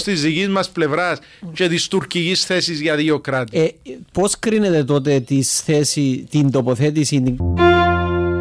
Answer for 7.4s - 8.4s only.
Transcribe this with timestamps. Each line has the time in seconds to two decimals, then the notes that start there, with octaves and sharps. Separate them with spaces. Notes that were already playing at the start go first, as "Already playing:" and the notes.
Already playing: F2 F3
7.58 F4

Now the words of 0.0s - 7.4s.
της δικής μας πλευράς και της τουρκικής θέσης για δύο κράτη. Ε, Πώς κρίνεται τότε της θέση, την τοποθέτηση,